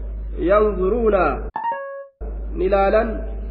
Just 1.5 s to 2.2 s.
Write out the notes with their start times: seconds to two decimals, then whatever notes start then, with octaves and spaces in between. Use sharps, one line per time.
1.56 A5
1.64 A#5
1.72 C#5